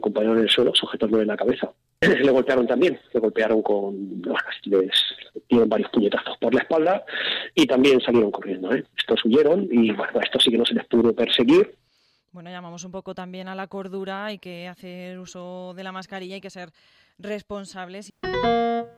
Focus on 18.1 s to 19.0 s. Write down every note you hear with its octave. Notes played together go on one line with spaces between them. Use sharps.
F#4
B4
A#3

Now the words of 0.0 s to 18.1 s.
compañero en el suelo, sujetándole en la cabeza. le golpearon también, le golpearon con, les dieron varios puñetazos por la espalda y también salieron corriendo. ¿eh? Estos huyeron y bueno, esto sí que no se les pudo perseguir. Bueno, llamamos un poco también a la cordura, hay que hacer uso de la mascarilla, hay que ser responsables